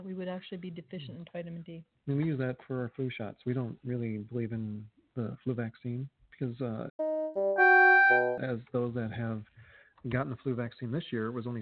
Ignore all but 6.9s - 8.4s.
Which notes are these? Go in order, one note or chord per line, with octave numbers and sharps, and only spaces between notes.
D#4
G3
F#4 G5
B2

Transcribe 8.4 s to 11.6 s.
as those that have gotten the flu vaccine this year was only